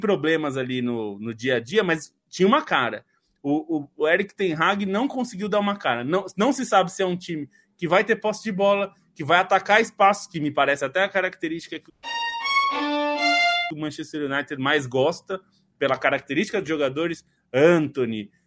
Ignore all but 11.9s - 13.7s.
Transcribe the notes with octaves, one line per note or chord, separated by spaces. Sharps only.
A#5
C#6
D4
F5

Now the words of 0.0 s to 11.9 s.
problemas ali no, no dia a dia, mas tinha uma cara. O, o, o, Eric Ten Hag não conseguiu dar uma cara. Não, não se sabe se é um time que vai ter posse de bola, que vai atacar espaços, que me parece até a característica que